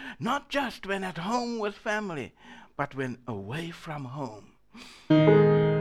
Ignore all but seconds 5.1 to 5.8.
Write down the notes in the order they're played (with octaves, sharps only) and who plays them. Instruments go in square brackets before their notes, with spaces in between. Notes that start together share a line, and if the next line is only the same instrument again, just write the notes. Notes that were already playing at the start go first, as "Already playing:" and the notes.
Already playing: [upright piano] D#3 [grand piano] D#4
[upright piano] G#3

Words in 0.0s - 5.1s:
Not just when at home with family, But when away from home,